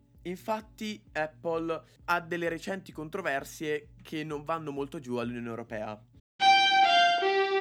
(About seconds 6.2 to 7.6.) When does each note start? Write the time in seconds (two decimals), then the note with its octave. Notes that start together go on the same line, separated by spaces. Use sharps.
6.41 G5
6.85 F5 G6
7.20 G4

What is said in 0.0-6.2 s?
Infatti Apple ha delle recenti controversie che non vanno molto giù all'Unione Europea.